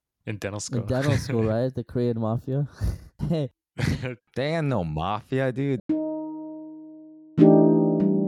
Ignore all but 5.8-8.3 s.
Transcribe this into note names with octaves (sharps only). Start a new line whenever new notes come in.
D#4
E3 A3 D4 D#4 G4
G3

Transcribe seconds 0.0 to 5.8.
in dental school. in dental school, right? The Korean mafia. hey, They ain't no mafia, dude.